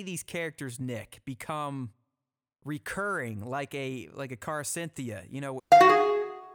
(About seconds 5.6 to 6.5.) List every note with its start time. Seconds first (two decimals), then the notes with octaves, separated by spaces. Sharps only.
5.72 F5
5.81 F#4
5.89 G#4